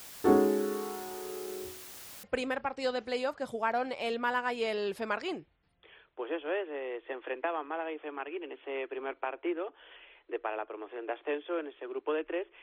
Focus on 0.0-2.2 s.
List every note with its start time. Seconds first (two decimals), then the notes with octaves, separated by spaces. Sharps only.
0.24 G#3 C#4 D#4 F#4 A4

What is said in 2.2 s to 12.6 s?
primer partido de playoff que jugaron el Málaga y el Femarguín. Pues eso es, eh, se enfrentaban Málaga y Femarguín en ese primer partido de para la promoción de ascenso en ese grupo de tres